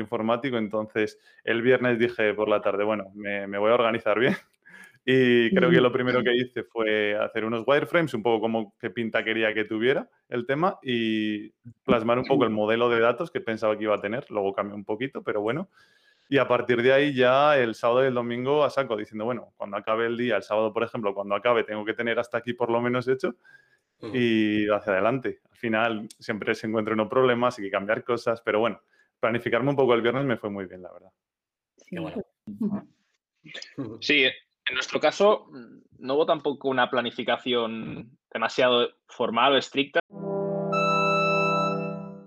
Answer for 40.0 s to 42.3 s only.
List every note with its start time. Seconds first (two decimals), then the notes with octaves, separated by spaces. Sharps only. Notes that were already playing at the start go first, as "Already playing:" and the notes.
40.13 G2 E3 G3
40.73 E6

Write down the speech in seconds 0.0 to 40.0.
informático, entonces el viernes dije por la tarde, bueno, me, me voy a organizar bien y creo que lo primero que hice fue hacer unos wireframes, un poco como qué pinta quería que tuviera el tema y plasmar un poco el modelo de datos que pensaba que iba a tener. Luego cambié un poquito, pero bueno. Y a partir de ahí ya el sábado y el domingo a saco, diciendo, bueno, cuando acabe el día, el sábado, por ejemplo, cuando acabe, tengo que tener hasta aquí por lo menos hecho y hacia adelante. Al final siempre se encuentran unos problemas, hay que cambiar cosas, pero bueno, planificarme un poco el viernes me fue muy bien, la verdad. Sí, bueno. Sí, en nuestro caso, no hubo tampoco una planificación demasiado formal o estricta.